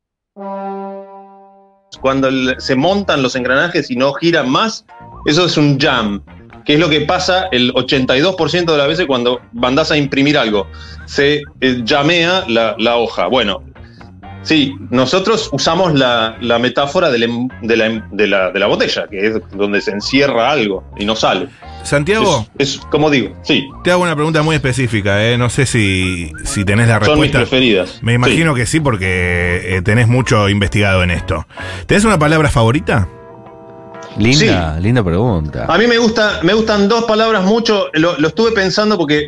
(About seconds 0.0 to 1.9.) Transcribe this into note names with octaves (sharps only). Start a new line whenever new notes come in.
G3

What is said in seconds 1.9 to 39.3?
cuando se montan los engranajes y no giran más, eso es un jam. Que es lo que pasa el 82% de las veces cuando mandás a imprimir algo. Se eh, llamea la, la hoja. Bueno, sí, nosotros usamos la, la metáfora em- de la, em- de, la, de la botella, que es donde se encierra algo y no sale. Santiago, Es, es como digo, sí, te hago una pregunta muy específica, ¿eh? No sé si, si tenés la son mis respuesta. preferidas. Me imagino que sí, porque eh, tenés mucho investigado en esto. ¿Tenés una palabra favorita? Linda, linda pregunta. A mí me gusta, me gustan dos palabras mucho. Lo, lo estuve pensando porque